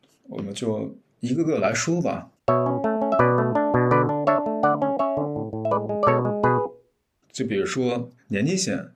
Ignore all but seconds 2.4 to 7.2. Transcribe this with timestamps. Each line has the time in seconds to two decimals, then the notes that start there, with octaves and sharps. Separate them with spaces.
2.48 B2 C#5 E5
2.66 C#4
2.84 A3
3.02 C#4
3.12 E5
3.19 B2 B4 D5
3.38 A3
3.55 D4
3.74 B2
3.91 D3 B4 D5
4.09 D4
4.27 D4 C#5 E5
4.46 A3
4.63 D3 D5 F#5
4.82 C#4
4.99 C#4 C#5 E5
5.17 D3
5.36 A2
5.53 A2
5.65 E5
5.71 G#3 B4 D5
5.89 G#3
6.03 D5
6.07 B2 A4 C#5
6.25 G#3
6.43 B2 G#4 B4